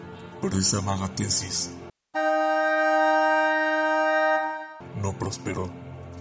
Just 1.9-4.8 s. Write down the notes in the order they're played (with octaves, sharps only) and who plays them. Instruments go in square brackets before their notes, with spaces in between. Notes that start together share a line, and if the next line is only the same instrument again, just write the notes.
[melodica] D#4 G5 A#5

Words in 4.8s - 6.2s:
no prosperó.